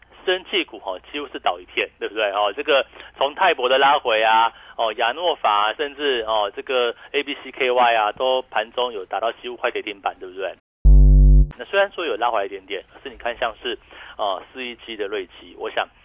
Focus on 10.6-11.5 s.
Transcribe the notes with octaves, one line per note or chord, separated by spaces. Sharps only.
G1